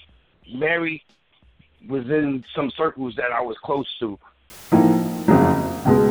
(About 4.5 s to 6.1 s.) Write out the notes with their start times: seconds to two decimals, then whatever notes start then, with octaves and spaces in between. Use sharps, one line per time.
4.72 A2 F3 A#3 D#4
5.28 F#1 F2 C#3 F#3
5.85 C#2 B2 G#3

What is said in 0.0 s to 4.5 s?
Mary was in some circles that I was close to